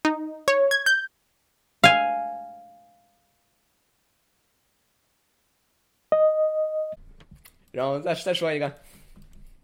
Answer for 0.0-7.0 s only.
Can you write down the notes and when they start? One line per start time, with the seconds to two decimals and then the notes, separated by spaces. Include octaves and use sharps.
0.05 D#4
0.48 C#5
0.71 G#6
0.86 G6
1.84 F5 G#5
6.12 D#5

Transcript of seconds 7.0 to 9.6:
然后再再说一个，